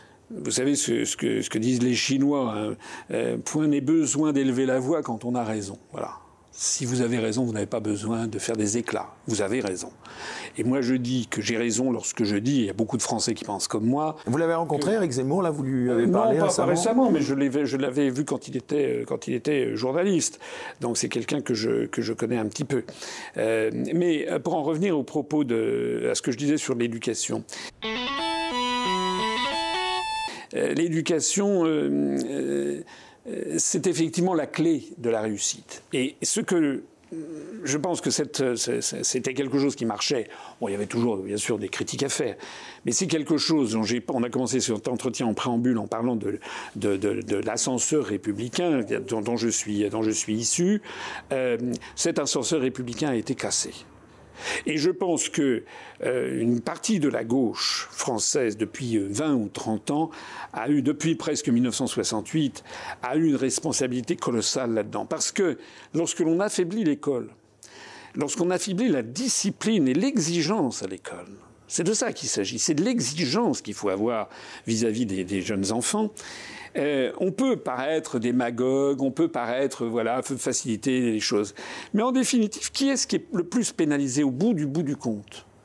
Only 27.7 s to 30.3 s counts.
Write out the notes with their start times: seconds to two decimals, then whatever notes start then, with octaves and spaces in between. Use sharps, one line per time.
27.84 A3
27.96 B3
28.07 C#4
28.18 E4 A5
28.51 B3 B5
28.85 F#3
29.19 A3
29.36 B3
29.44 C#4
29.52 E4 A5
29.74 F#4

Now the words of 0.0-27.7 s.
vous savez ce, ce, que, ce, que, disent les Chinois. Hein, euh, point n'est besoin d'élever la voix quand on a raison. Voilà si vous avez raison, vous n'avez pas besoin de faire des éclats. Vous avez raison. Et moi, je dis que j'ai raison lorsque je dis, il y a beaucoup de Français qui pensent comme moi. Vous l'avez rencontré, Eric Zemmour, là, vous lui avez parlé non, pas, récemment, mais je l'avais, je l'avais vu quand il était, quand il était journaliste. Donc c'est quelqu'un que je, que je connais un petit peu. Euh, mais pour en revenir au propos de, à ce que je disais sur l'éducation.